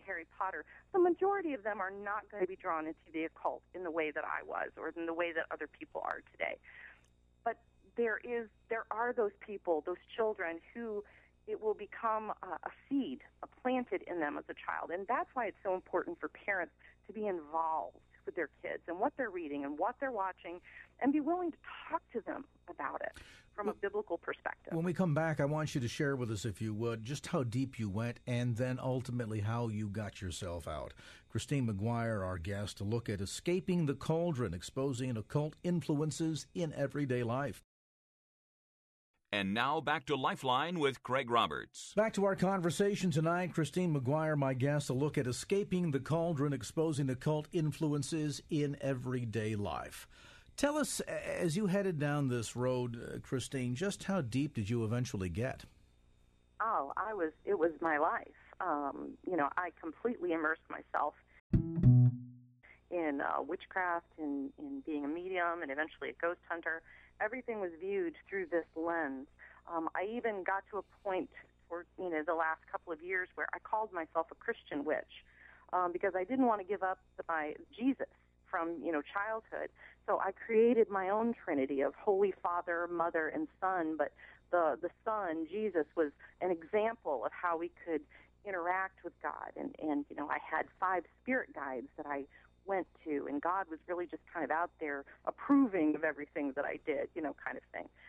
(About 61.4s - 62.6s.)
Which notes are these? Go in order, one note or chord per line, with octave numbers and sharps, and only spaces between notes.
E3
B2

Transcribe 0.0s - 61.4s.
Harry Potter, the majority of them are not going to be drawn into the occult in the way that I was or in the way that other people are today. But there is there are those people, those children who it will become a, seed, a planted in them as a child. And that's why it's so important for parents to be involved with their kids and what they're reading and what they're watching and be willing to talk to them about it from a biblical perspective. When we come back, I want you to share with us, if you would, just how deep you went and then ultimately how you got yourself out. Christine McGuire, our guest, to look at escaping the cauldron, exposing occult influences in everyday life. And now back to Lifeline with Craig Roberts. Back to our conversation tonight. Christine McGuire, my guest, a look at escaping the cauldron, exposing occult influences in everyday life. Tell us, as you headed down this road, uh, Christine, just how deep did you eventually get? Oh, I was. It was my life. Um, you know, I completely immersed myself